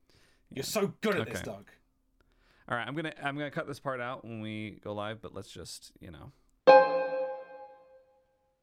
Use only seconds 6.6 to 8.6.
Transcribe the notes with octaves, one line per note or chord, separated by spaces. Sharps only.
C5 G#5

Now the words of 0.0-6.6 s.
You're so good at this, Doug. All right, I'm gonna I'm gonna cut this part out when we go live, but let's just you know,